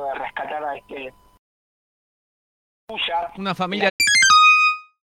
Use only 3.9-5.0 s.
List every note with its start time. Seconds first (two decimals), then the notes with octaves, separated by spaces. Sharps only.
4.00 D7
4.07 G#6
4.15 C7
4.22 G6
4.30 D#6